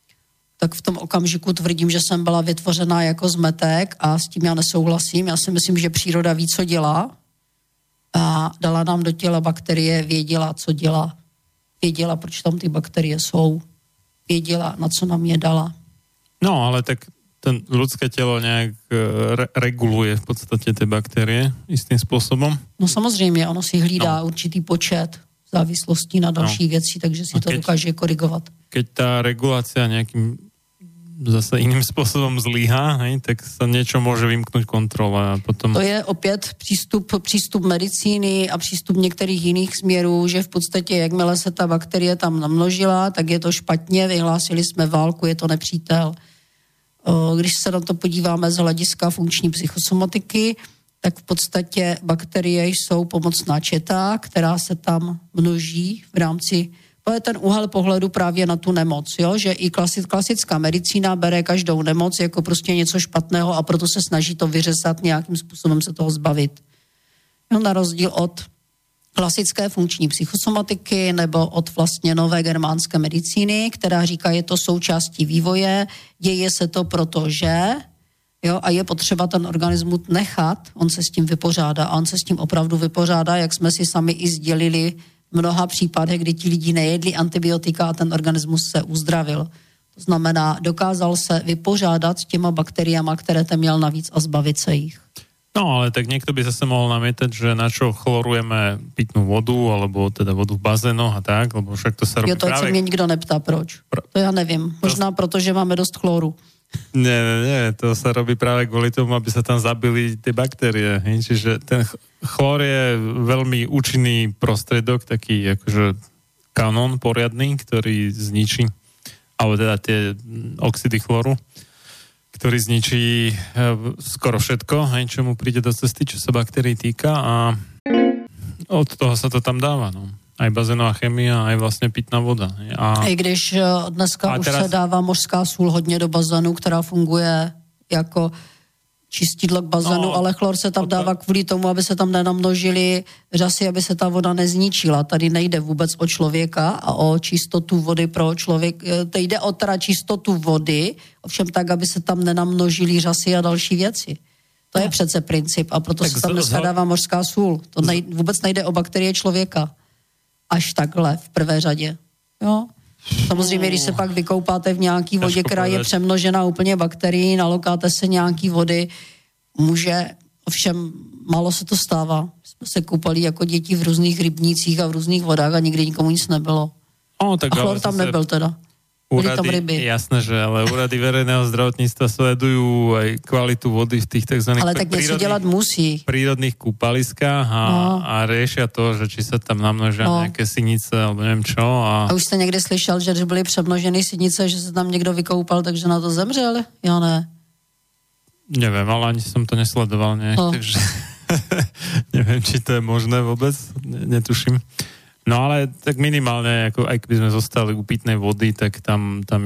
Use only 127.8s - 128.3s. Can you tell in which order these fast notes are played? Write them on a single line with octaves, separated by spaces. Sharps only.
C#4 A#3 F4 C4